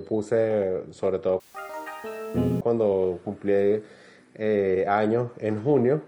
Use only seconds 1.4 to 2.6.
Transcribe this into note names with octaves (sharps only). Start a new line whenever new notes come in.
G4 D#5 F5
D#4 A#4
D#5 G5 G#5 A#5
A3 E6
F2 B2 F3 G#3